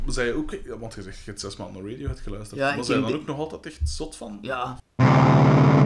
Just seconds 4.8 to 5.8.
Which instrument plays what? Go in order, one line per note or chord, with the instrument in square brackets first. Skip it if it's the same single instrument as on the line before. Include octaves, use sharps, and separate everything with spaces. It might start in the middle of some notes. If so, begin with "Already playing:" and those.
[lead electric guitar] D2 C3